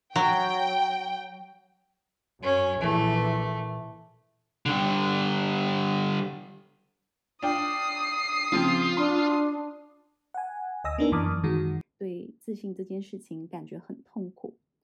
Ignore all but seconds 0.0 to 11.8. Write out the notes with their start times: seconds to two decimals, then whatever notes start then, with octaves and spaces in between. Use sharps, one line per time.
0.16 F#3 G5
2.43 F#2 C#4
2.81 A#1 E3 A3
4.66 D3 G3
7.43 D4 F4 G5 D#6 C7
8.53 C#3 F3 C4 F4
8.97 D4 C6
10.34 F#5 G#5
10.84 D2 D#5 G#5 D#6 E6 A#6
10.98 A#3 B3 D4 D#4 A#4
11.12 F#2 E3 A5 D6 D#6 F6
11.43 F#2 D#3 G#3 F#4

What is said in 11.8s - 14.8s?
对自信这件事情感觉很痛苦。